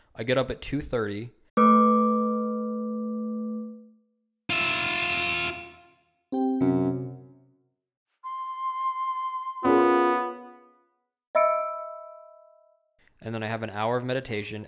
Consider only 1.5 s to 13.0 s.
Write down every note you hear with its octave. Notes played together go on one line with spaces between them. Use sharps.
A3 B4 D6
F4 E5
C4 G4 G5
F#2 C3 C#4
C6
B3 C#4 F4 G#4 A#4
D#5 E5 B5 E6 C#7 D7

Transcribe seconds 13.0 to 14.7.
And then I have an hour of meditation.